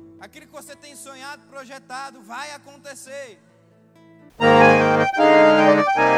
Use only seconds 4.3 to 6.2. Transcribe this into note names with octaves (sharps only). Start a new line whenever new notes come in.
G#2 D#3 A#3 A#5
G#5
G5
G5
G5
D3 G#3 D#4 F5
G5
D5
D5
G5
C3 G3 A#3 D#4 G#5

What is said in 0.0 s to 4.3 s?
Aquilo que você tem sonhado, projetado, vai acontecer.